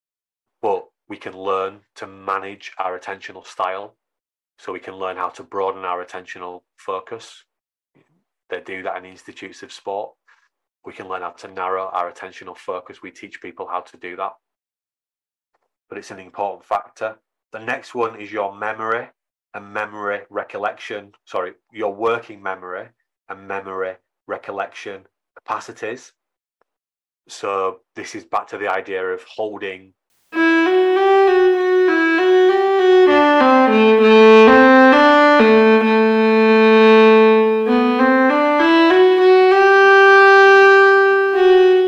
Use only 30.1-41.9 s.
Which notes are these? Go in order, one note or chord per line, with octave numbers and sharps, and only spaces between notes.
E4
F#4
G4
F#4
F#4
E4
F#4
G4
F#4
D4
C4
A3
A3
C4
D4
A3
A3
B3
C4
D4
E4
F#4
F#4
G4
F#4